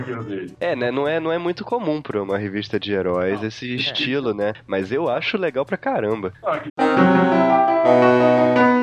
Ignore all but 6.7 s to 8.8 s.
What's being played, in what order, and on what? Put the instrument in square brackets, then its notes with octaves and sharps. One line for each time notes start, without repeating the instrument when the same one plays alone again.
[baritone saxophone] D#3 [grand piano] C4
[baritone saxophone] C3 [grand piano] F#3
[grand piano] F#3
E4
G4
E4
[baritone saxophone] B2 [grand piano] D#4
[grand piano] F#4
D#4
D#4
B3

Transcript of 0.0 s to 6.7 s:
arqueiro dele. É, né? Não é, não é muito comum pra uma revista de heróis esse estilo, né? Mas eu acho legal pra caramba. Só que